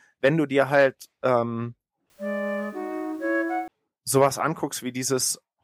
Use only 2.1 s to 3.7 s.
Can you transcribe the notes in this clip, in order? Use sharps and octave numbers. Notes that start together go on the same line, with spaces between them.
G#3 D5
D#4 F#4
E4 C#5
F#5